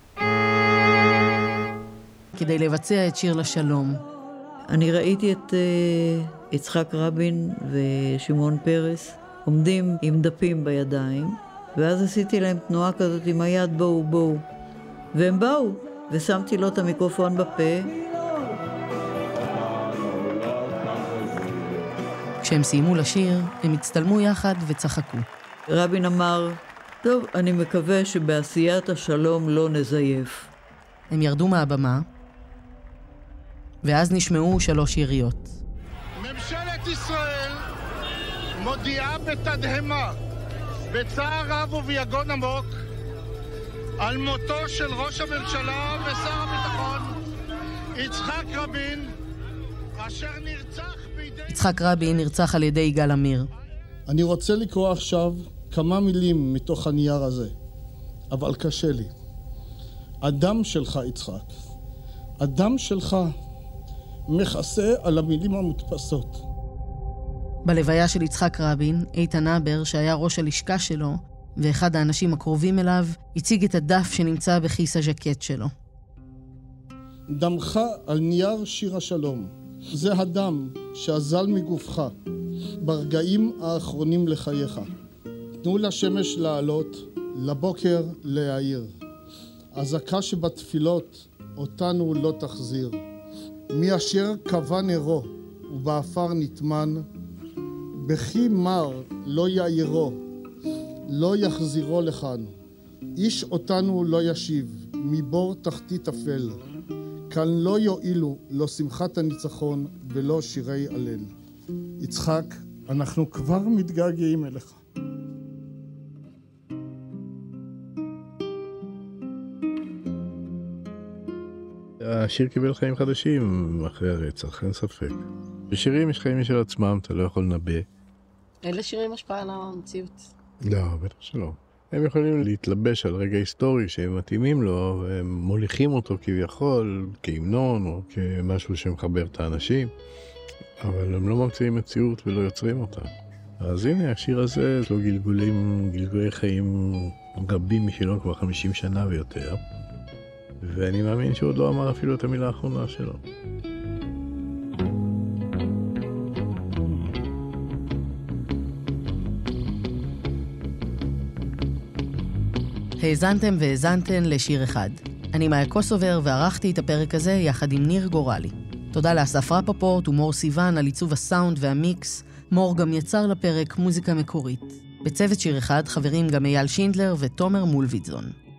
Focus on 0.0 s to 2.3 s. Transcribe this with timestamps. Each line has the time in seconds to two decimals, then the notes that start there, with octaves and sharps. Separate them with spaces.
0.18 A2 G#4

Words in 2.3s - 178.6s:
כדי לבצע את שיר לשלום. אני ראיתי את uh, יצחק רבין ושמעון פרס עומדים עם דפים בידיים, ואז עשיתי להם תנועה כזאת עם היד, בואו, בואו. והם באו, ושמתי לו את המיקרופון בפה. כשהם סיימו לשיר, הם הצטלמו יחד וצחקו. רבין אמר, טוב, אני מקווה שבעשיית השלום לא נזייף. הם ירדו מהבמה, ואז נשמעו שלוש יריות. ממשלת ישראל מודיעה בתדהמה, בצער רב וביגון עמוק, על מותו של ראש הממשלה ושר הביטחון יצחק רבין. יצחק רבין נרצח על ידי יגאל עמיר. אני רוצה לקרוא עכשיו כמה מילים מתוך הנייר הזה, אבל קשה לי. הדם שלך, יצחק, הדם שלך מכסה על המילים המודפסות. בלוויה של יצחק רבין, איתן הבר, שהיה ראש הלשכה שלו, ואחד האנשים הקרובים אליו, הציג את הדף שנמצא בכיס הז'קט שלו. דמך על נייר שיר השלום. זה הדם שאזל מגופך ברגעים האחרונים לחייך. תנו לשמש לעלות, לבוקר להאיר. אזעקה שבתפילות אותנו לא תחזיר. מי אשר קבע נרו ובעפר נטמן, בכי מר לא יאירו, לא יחזירו לכאן. איש אותנו לא ישיב, מבור תחתית אפל. כאן לא יועילו לא שמחת הניצחון ולא שירי הלל. יצחק, אנחנו כבר מתגעגעים אליך. השיר קיבל חיים חדשים אחרי הרצח, אין ספק. בשירים יש חיים משל עצמם, אתה לא יכול לנבא. אין לשירים השפעה על המציאות. לא, בטח שלא. הם יכולים להתלבש על רגע היסטורי שהם מתאימים לו, והם מוליכים אותו כביכול כהמנון או כמשהו שמחבר את האנשים, אבל הם לא ממציאים מציאות ולא יוצרים אותה. אז הנה, השיר הזה, יש לו גלגולים, גלגולי חיים רבים משלו כבר 50 שנה ויותר. ואני מאמין שהוא עוד לא אמר אפילו את המילה האחרונה שלו. האזנתם והאזנתן לשיר אחד. אני מאיה קוסובר וערכתי את הפרק הזה יחד עם ניר גורלי. תודה לאסף רפפורט ומור סיוון על עיצוב הסאונד והמיקס. מור גם יצר לפרק מוזיקה מקורית. בצוות שיר אחד חברים גם אייל שינדלר ותומר מולביטזון.